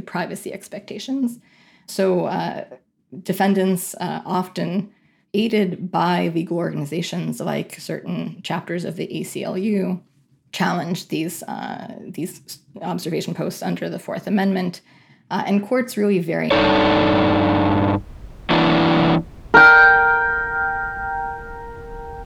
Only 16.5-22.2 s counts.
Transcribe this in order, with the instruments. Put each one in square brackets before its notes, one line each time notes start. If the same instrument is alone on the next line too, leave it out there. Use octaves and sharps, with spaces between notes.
[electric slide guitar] G2 D4 D#4 A4 C#5
E3 F#3 A#3 D4 E4 F#4
[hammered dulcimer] A#4 G5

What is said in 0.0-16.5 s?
privacy expectations. So uh, defendants uh, often aided by legal organizations like certain chapters of the ACLU challenge these uh, these observation posts under the Fourth Amendment. Uh, and courts really vary